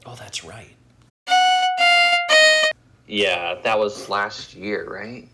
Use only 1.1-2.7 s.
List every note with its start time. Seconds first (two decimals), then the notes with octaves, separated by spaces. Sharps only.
1.28 F#5
1.78 F5
2.29 D#5